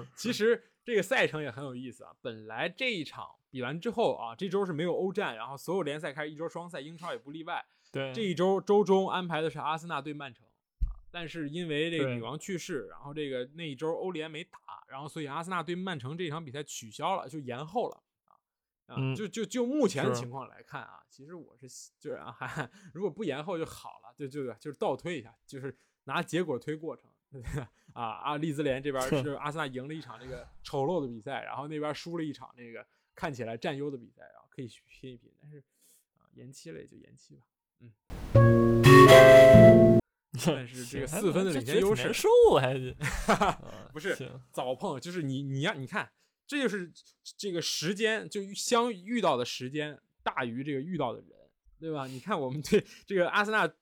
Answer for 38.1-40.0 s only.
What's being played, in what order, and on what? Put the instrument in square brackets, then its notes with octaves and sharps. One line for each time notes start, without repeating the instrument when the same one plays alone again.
[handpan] A#2 C#5
[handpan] C#3 [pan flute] F#4
[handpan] G4 C5 [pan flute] E5
[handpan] A#2 F3 A3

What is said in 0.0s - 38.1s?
其实这个赛程也很有意思啊。本来这一场比完之后啊，这周是没有欧战，然后所有联赛开始一周双赛，英超也不例外。对，这一周周中安排的是阿森纳对曼城啊，但是因为这个女王去世，然后这个那一周欧联没打，然后所以阿森纳对曼城这场比赛取消了，就延后了。啊，就就就目前的情况来看啊，其实我是就是啊，还 如果不延后就好了，就就就是倒推一下，就是拿结果推过程对啊 啊！利兹联这边是 阿森纳赢了一场这个丑陋的比赛，然后那边输了一场那个看起来占优的比赛，然后可以拼一拼，但是啊，延期了也就延期吧，